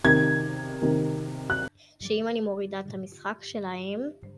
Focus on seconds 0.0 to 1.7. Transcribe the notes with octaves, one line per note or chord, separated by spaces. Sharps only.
C3 D#3 G#6
C3 D#3
F#6